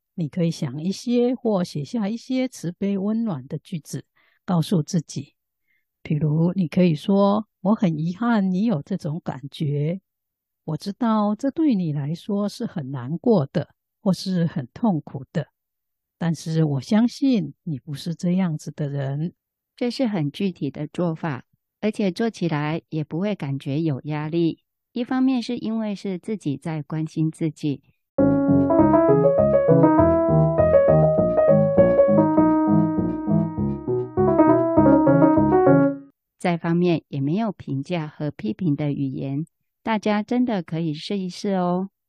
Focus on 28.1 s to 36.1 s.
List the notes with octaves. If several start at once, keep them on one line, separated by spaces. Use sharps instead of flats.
G#1 C#4
F#2 C#3
E4
C#2 D#4
E4
C#3 E3 G#4
C#5
C#2 D#5
C#5
C#3 E3 B4
D#4
E1 E4
D#2 D#3
E1 D#5
C#5
D#2 D#3 D#5
D#5
A#1 D#5
D#5
G#2 D#3 C#5
A#1 C#5
C#5
G#2 D#3
D#4
A#1 D#4
G#2 E3
A#1
G#2 E3
C#2
B2
C#2 F#4
E4
D#4
B2 E4
C#2 D#4
C#4
D#4
C#3 E3 C#4
D#4
C#2 D#4
F#4
C#3 E3 C#4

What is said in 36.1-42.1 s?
再方面也没有评价和批评的语言，大家真的可以试一试哦。